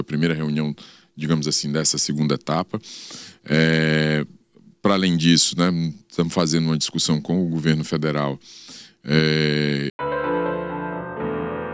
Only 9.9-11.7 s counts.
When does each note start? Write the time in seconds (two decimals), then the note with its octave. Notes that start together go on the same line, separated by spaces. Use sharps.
9.99 D2 B4
10.12 C5
10.23 D3 F3 B4
10.46 D2 C5
10.69 D3 F3
10.92 E1
11.16 E2 D3 A3
11.39 E1